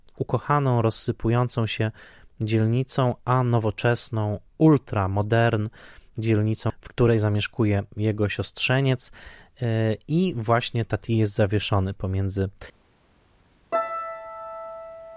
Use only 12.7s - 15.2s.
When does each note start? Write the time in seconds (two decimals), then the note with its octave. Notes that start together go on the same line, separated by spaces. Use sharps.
13.72 E5 A5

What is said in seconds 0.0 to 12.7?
ukochaną, rozsypującą się dzielnicą, a nowoczesną, ultramodern dzielnicą, w której zamieszkuje jego siostrzeniec. E, I właśnie Tati jest zawieszony pomiędzy